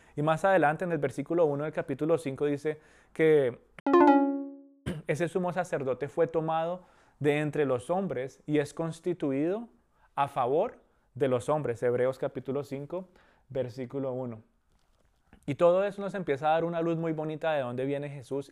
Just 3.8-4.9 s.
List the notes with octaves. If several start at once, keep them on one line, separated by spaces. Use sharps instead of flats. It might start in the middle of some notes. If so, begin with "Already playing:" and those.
C#4
F4
D4
C#4